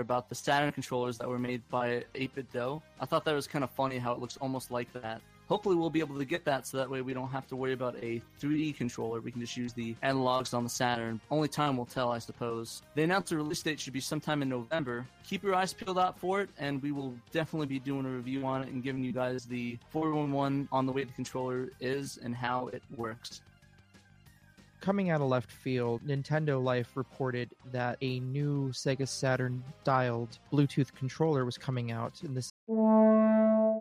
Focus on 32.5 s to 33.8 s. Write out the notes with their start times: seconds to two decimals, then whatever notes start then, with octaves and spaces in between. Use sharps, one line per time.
32.70 A3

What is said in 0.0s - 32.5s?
about the Saturn controllers that were made by 8BitDo. I thought that was kind of funny how it looks almost like that. Hopefully, we'll be able to get that so that way we don't have to worry about a 3D controller. We can just use the analogs on the Saturn. Only time will tell, I suppose. They announced the release date should be sometime in November. Keep your eyes peeled out for it, and we will definitely be doing a review on it and giving you guys the 411 on the way the controller is and how it works coming out of left field, Nintendo Life reported that a new Sega Saturn dialed Bluetooth controller was coming out, and this